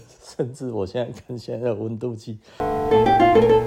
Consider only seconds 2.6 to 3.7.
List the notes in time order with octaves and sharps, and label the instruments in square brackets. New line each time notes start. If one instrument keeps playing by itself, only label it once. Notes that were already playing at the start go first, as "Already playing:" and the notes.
Already playing: [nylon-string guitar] G2 D3 A3
A#2 A3 A4
G4
F4
A#2 A3 A4
A#4
A4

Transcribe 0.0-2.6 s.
甚至我现在看现在的温度计，